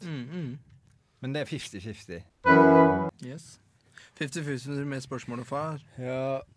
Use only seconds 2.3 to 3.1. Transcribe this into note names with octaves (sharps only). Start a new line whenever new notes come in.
F#2 E3 B4
B4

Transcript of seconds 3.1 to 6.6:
mm. Yes. 50-50 med spørsmål og far. Ja,